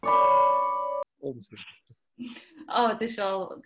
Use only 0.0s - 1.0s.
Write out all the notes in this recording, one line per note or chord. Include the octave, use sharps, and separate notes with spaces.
C#5 D5 B5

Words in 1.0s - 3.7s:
onzin. Oh, het is wel, het